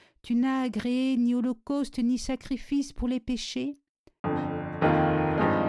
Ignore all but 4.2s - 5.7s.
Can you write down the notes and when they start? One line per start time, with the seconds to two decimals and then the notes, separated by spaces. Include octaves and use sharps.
4.24 G1 F2 D3
4.81 F1 D#2 D#3 A#3 F4
5.38 G#1 G2 F3 G#3 D#4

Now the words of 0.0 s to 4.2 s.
Tu n'as agréé ni holocauste ni sacrifice pour les péchés.